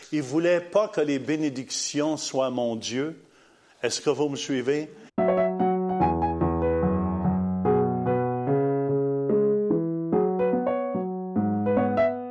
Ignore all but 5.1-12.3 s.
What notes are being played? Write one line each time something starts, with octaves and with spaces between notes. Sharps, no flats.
F#3 E5
C#5
E5
F#3 F#5
F#5
E2 G#5
G#5
E2
B4
F#2
F#2
B2 G#4
B2 B4
C#3
C#3
G#3
E3
F#3 G#4
B4
B3
C#5
F#3
G#2
B4
B3 C#5
E5